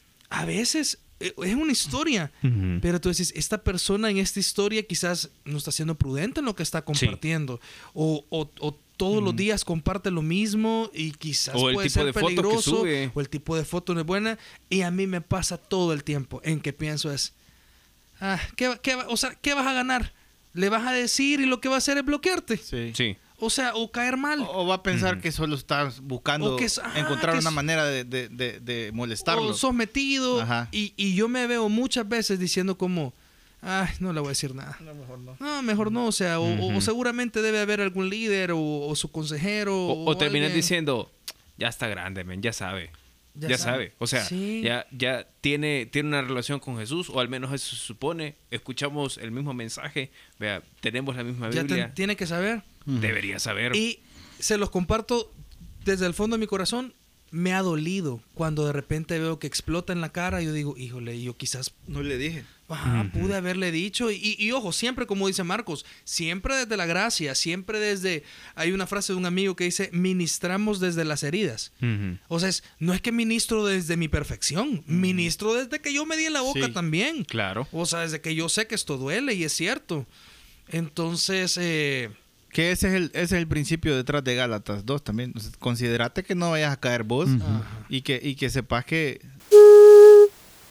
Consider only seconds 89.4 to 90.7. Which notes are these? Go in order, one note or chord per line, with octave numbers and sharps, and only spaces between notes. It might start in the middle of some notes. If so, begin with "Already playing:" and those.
G#4